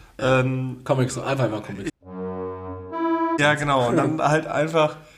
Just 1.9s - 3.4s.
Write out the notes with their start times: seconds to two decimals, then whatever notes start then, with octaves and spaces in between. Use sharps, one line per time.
2.03 F#2
2.91 E4